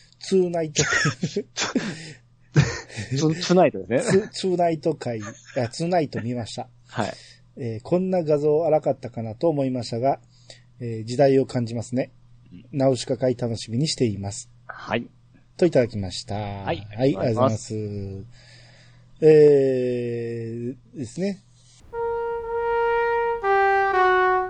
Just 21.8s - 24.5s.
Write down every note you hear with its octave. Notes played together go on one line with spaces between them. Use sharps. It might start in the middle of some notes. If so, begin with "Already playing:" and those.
A#4
A#4
G4
F#4